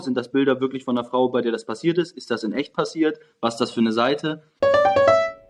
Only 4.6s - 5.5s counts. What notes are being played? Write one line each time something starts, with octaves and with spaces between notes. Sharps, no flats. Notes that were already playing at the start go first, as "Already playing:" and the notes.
C#5
D5
G5
C#5
E5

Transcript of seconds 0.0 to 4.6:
Sind das Bilder wirklich von der Frau, bei der das passiert ist? Ist das in echt passiert? Was ist das für eine Seite?